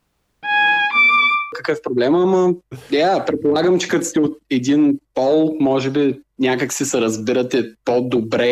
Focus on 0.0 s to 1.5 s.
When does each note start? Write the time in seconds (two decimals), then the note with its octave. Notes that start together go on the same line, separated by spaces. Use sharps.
0.46 G#5
0.93 D6